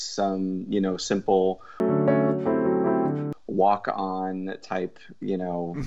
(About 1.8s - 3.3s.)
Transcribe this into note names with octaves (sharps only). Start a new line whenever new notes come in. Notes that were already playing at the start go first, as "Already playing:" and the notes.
Already playing: F#3 A3 C#4
D3
F#3 A3 C#4
F#3
A3 C4 E4 G4
F#3
A3 C4 E4 G4
D3